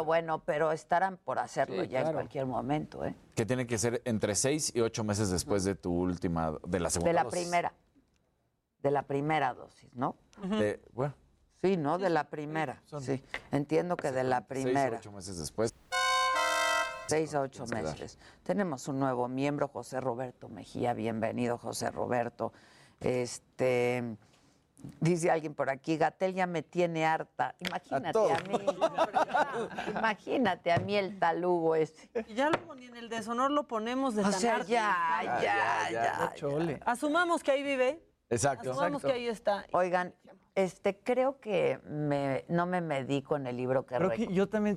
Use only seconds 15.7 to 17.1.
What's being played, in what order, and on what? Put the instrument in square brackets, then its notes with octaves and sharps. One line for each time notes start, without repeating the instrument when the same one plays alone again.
[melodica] C5 [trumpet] F#5
[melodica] D#4 E5 F5 [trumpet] C5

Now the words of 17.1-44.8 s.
Seis a ocho meses. Tenemos un nuevo miembro, José Roberto Mejía. Bienvenido, José Roberto. Este. Dice alguien por aquí, Gatel ya me tiene harta. Imagínate a, todos. mí. Imagínate a mí el talugo ese. Y ya luego ni en el deshonor lo ponemos de O sea, ya, ya, ya, ya. Chole. Asumamos que ahí vive. Exacto. Asumamos que ahí está. Oigan, este, creo que me, no me medí con el libro que Creo que yo también